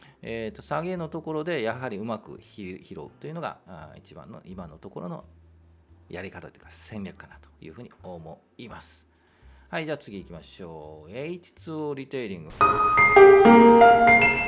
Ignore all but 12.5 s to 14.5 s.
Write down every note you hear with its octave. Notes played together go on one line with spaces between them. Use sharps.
D#6
C7
G4
A#3
F5
C7
E7